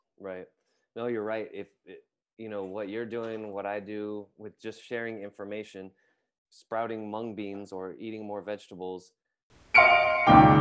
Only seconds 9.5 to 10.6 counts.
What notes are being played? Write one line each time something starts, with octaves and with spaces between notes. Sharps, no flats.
D#5 F5 C6 F6 C#7 D7
C#2 A#2 D#3 G5 D6